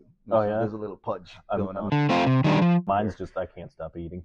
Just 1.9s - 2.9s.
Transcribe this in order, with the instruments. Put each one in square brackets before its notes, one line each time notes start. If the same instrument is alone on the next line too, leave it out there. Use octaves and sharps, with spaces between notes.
[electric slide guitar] D3
A3 C4 F4
C3
D#3 G3 D4
F3